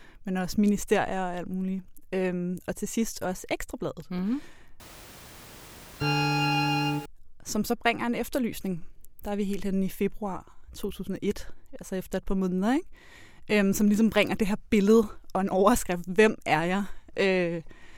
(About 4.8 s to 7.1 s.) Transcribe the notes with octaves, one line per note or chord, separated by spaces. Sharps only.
D3 G#5 F6